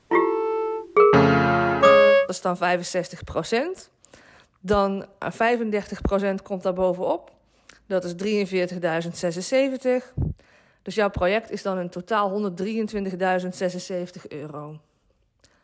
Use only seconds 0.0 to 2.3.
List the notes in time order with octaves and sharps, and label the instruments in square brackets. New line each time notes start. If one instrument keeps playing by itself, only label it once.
[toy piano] E4 F4 G4 [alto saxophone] A4
[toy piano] G#4 A#4
[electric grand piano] F2 C#3 A3 [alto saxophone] F4
[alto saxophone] G#3 [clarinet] C#5 [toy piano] D6 D#6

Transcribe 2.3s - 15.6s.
is dan 65%. Dan 35% komt daar bovenop. Dat is 43.076. Dus jouw project is dan in totaal 123.076 euro.